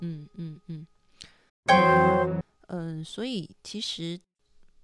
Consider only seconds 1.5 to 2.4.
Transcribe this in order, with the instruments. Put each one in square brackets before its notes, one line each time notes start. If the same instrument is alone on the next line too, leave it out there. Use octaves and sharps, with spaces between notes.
[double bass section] F2 E3 F#3 [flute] C5 [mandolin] C#5 G5 G6